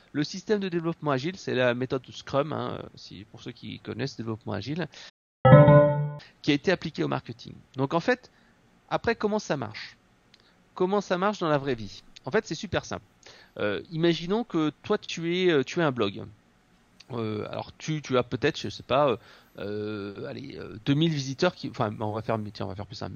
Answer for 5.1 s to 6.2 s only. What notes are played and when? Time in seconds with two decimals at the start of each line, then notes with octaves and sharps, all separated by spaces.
5.45 C3
5.52 D3
5.68 D3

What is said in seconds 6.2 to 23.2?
qui a été appliqué au marketing. Donc en fait, après comment ça marche? Comment ça marche dans la vraie vie? En fait, c'est super simple. Euh, imaginons que toi tu es, euh, tu es un blog. Euh, alors tu, tu as peut-être, je sais pas, euh, allez, 2000 euh, visiteurs qui, enfin, on va faire, on va faire plus simple,